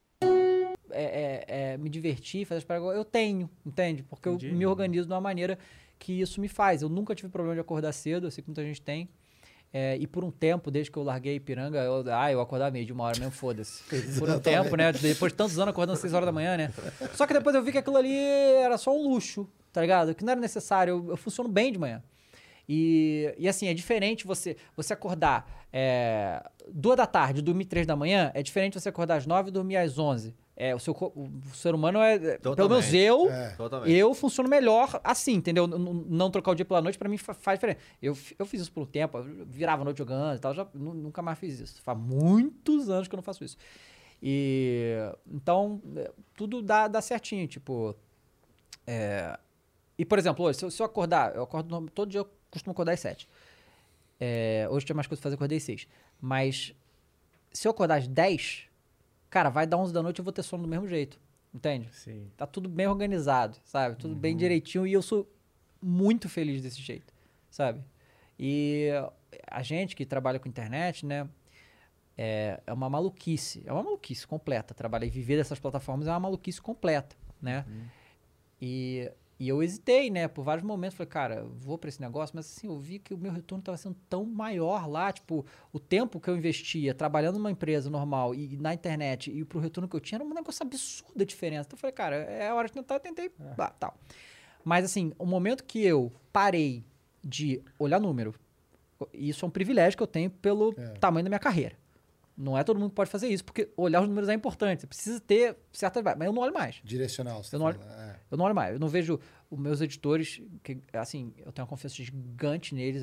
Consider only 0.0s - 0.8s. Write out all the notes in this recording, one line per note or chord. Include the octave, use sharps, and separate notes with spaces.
F#4